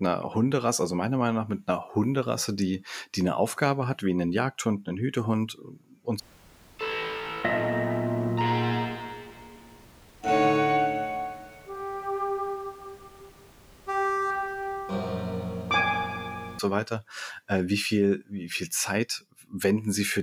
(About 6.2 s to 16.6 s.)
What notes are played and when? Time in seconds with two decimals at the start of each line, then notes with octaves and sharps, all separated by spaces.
6.81 A4 B4
7.45 B1 A#2 D#5 E5
8.38 G#4 A#5
10.24 A2 D3 D#4 C#5 F#5
10.57 F#5
11.67 G4
13.88 G4
14.89 A#1 F#2
15.71 G#5 D6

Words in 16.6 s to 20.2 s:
so weiter. Äh, wie, viel, wie viel Zeit wenden sie für